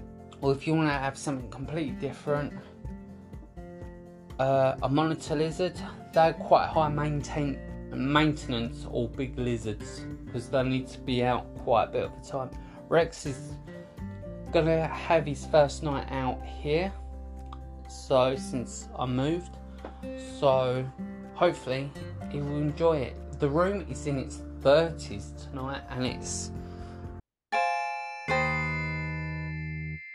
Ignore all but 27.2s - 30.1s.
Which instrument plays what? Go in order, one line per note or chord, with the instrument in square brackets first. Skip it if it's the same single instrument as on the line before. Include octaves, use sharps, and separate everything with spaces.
[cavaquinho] C5 F5 G#5 [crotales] A6 D7 E7
[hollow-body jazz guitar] D#2 G5 [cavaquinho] B4 C5 D#5 [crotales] A6 C7